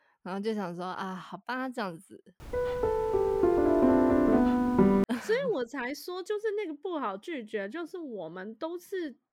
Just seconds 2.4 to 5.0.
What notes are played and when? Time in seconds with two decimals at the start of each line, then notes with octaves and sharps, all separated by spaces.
2.53 B4
2.83 A4
3.13 G4
3.43 F4
3.58 D4
3.65 E4
3.82 C4
3.88 D4
4.10 D4
4.27 A3
4.32 B3
4.78 G3